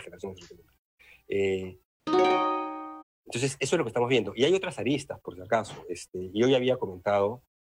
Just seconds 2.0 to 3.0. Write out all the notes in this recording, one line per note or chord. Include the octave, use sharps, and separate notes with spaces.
D#4
F#4
C#5
G5
D#5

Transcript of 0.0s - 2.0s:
generación de incertidumbre. Eh,